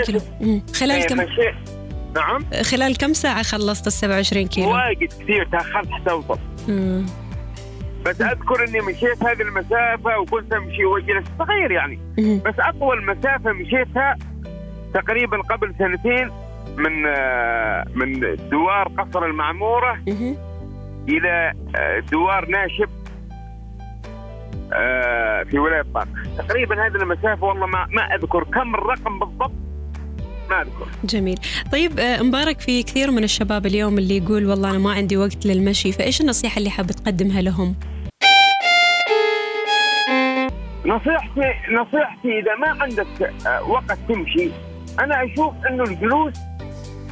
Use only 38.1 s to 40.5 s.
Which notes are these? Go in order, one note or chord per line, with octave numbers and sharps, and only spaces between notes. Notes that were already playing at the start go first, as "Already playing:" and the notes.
G5
F5
G#4 A4
G#5
C4